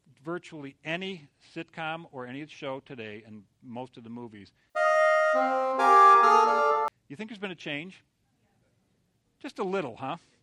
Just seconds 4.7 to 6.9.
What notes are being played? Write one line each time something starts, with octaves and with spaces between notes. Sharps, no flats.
D#5 F5
C4
G4 A#4 F5 G#5 D6
A#3 G#4 A4 D#6 F6
A4 D5 F5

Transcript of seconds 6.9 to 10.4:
you think there's been a change? Just a little, huh?